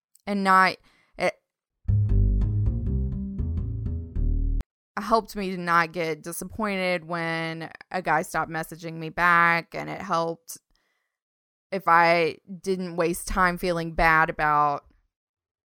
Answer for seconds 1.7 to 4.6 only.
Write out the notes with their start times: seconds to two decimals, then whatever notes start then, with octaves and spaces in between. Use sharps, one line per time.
1.88 G#2
2.09 G1
2.41 G#2
2.66 A#1
2.86 C2
3.12 G3
3.38 E2
3.57 A1
3.86 E2
4.15 D#1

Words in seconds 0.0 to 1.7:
and not it,